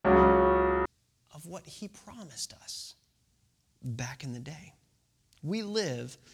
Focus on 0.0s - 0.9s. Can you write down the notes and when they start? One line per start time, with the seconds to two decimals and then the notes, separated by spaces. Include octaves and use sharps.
0.04 C#2 C#3 F#3 C#4